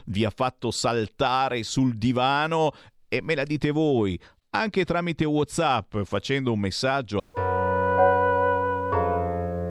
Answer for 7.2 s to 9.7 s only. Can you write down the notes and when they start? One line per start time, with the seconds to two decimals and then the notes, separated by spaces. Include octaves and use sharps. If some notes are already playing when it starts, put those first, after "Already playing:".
7.37 F#2 B4
7.98 C#5 F#5
8.92 F2 G#4 A#5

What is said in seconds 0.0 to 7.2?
vi ha fatto saltare sul divano e me la dite voi anche tramite Whatsapp facendo un messaggio